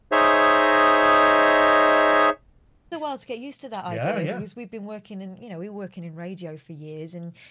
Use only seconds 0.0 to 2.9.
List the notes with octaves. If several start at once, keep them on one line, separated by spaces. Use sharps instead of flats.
D#4 G#4 C5 C#5 D#5 E5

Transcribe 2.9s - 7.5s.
a while to get used to that idea yeah. because we've been working in, you know, we were working in radio for years, and